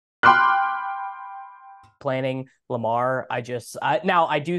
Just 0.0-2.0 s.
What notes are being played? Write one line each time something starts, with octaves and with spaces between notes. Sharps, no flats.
G5 B5 C6 D6 F6 F#6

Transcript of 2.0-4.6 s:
planting Lamar. I just I, now I do